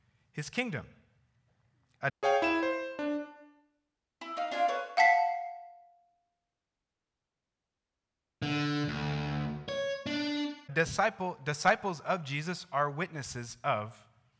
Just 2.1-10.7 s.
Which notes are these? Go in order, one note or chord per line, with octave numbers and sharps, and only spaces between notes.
G#4 C#5 F5 G5
E4 E7
C5
D4
E4
D#4 F5
D4 F4 F5 G#5
A4 B4 C#5
F5 F#5 A5 B6 C7
D3
D2
C#5
D4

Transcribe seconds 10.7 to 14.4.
disciple, disciples of Jesus are witnesses of